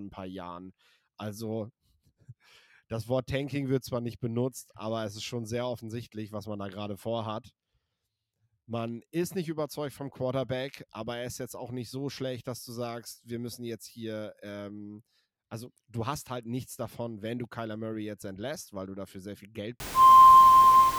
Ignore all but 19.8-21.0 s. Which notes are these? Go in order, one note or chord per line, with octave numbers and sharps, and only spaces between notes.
C6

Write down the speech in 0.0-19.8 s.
ein paar Jahren. Also das Wort Tanking wird zwar nicht benutzt, aber es ist schon sehr offensichtlich, was man da gerade vorhat. Man ist nicht überzeugt vom Quarterback, aber er ist jetzt auch nicht so schlecht, dass du sagst, wir müssen jetzt hier ähm, Also du hast halt nichts davon, wenn du Kyler Murray jetzt entlässt, weil du dafür sehr viel Geld